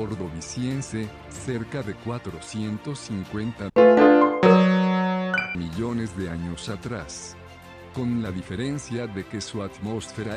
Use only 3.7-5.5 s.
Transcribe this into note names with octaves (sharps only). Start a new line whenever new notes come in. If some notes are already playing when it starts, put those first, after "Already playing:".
A3 F4 B4 G#5
D4 F4 A4 D5 F#5
C6
F#3 A#4 D5 D#6
F#6 D7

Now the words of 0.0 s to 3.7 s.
ordoviciense, cerca de 450